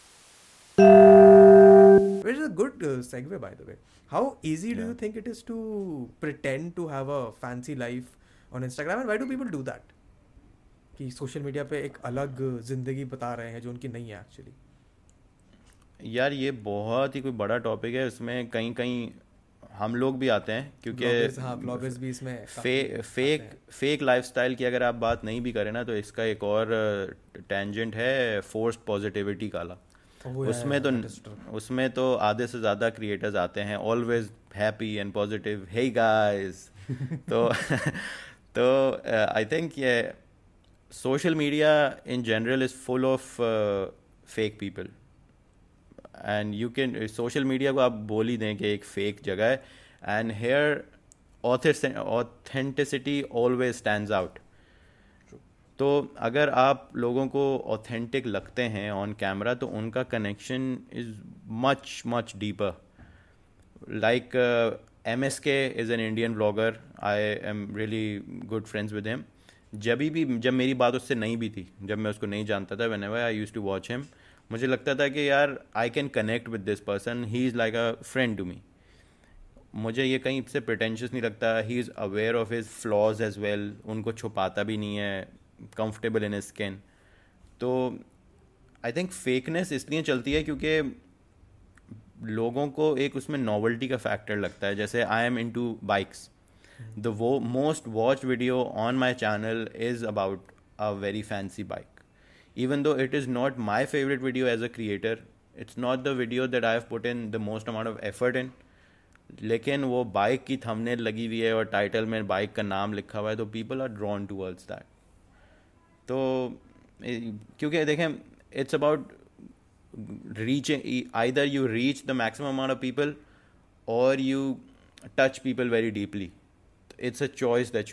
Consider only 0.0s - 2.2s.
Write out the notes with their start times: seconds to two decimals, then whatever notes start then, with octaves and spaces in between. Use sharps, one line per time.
0.78 G3 G4 E5 F5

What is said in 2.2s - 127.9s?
Which is good segue by the way how easy do you think it is to pretend to have a fancy life on Instagram and why do people do that कि social media पे एक अलग ज़िंदगी बता रहे हैं जो उनकी नहीं है एक्चुअली यार ये बहुत ही कोई बड़ा टॉपिक है। उसमें कहीं कहीं हम लोग भी आते हैं क्योंकि हाँ भी इसमें फे, फेक। फेक लाइफस्टाइल की अगर आप बात नहीं भी करें ना तो इसका एक और टेंजेंट है फोर्स्ड पॉजिटिविटी काला उसमें तो. उसमें तो आधे से ज़्यादा क्रिएटर्स आते हैं always happy and positive hey guys तो तो आई थिंक ये social media in general is full of fake people and you can social media को आप बोल ही दें कि एक फेक जगह है। And here authenticity always stand out तो अगर आप लोगों को ऑथेंटिक लगते हैं ऑन कैमरा तो उनका connection is much much deeper like M S K is an Indian blogger I am really good friends with him जब भी, जब मेरी बात उससे नहीं भी थी, जब मैं उसको नहीं जानता था whenever I use to watch him मुझे लगता था कि यार I can connect with this person he is like a friend to me मुझे ये कहीं से प्रिटेंशियस नहीं लगता. He is aware of his flaws as well उनको छुपाता भी नहीं है. कंफर्टेबल इन स्किन तो आई थिंक फेकनेस इसलिए चलती है क्योंकि लोगों को एक उसमें नॉवल्टी का फैक्टर लगता है. जैसे I am into bikes the वो most watch video on my channel is about a very fancy bike even though it is not my favorite video as a creator, it's not the video that i have put in the most amount of effort in. लेकिन वो bike की thumbnail लगी हुई है और title में bike का नाम लिखा हुआ है तो people are drawn towards that तो ए- क्योंकि देखें it's about reach either you reach the maximum amount of people or you touch people very deeply it's a choice that